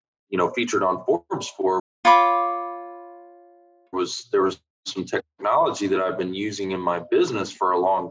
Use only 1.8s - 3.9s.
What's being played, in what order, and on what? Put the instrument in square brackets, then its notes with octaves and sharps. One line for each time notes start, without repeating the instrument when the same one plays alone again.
[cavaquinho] F4 C#5 B5 D6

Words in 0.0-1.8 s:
you know, featured on Forbes for.